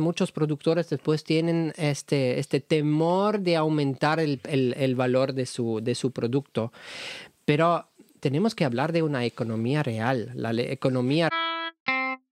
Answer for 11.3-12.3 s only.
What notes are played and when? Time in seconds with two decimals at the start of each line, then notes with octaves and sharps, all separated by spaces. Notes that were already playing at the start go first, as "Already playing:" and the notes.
Already playing: E4
11.88 C4